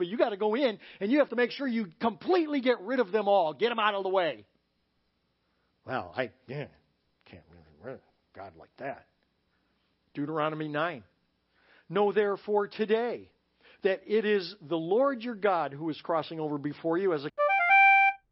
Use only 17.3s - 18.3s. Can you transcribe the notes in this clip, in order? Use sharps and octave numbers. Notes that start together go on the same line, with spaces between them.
D5
G5
F5
G5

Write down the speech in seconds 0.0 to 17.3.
But you got to go in and you have to make sure you completely get rid of them all. Get them out of the way. Well, I yeah, can't really read God like that. Deuteronomy 9. Know therefore today that it is the Lord your God who is crossing over before you as a